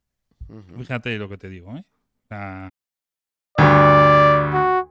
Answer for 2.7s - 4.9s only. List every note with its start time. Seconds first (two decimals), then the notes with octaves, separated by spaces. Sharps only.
3.58 D2 G2 D5
4.54 F#4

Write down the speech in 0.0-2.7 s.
Fíjate lo que te digo, ¿eh?